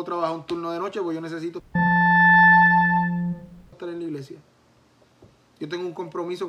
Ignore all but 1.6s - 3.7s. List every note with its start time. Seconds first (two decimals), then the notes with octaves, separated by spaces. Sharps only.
1.75 F3 A5